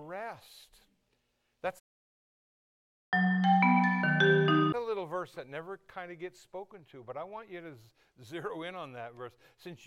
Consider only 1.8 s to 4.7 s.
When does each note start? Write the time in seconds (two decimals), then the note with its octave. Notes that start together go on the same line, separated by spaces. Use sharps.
3.13 F#3
3.44 G5
3.62 B3
3.84 A6
4.03 D#3
4.20 G4
4.48 D#4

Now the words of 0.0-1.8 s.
rest? That's